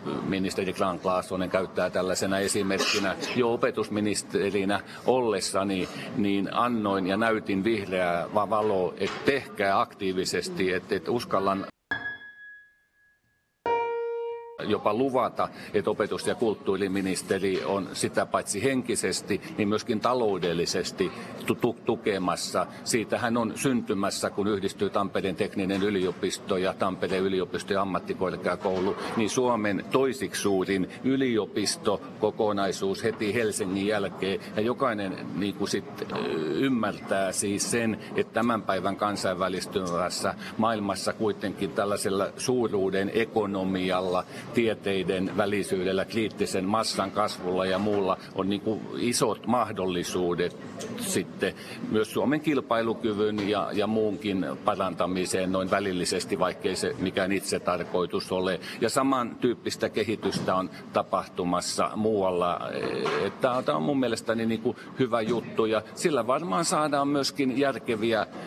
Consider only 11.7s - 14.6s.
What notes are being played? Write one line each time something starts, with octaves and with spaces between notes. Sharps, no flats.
G#6
A#4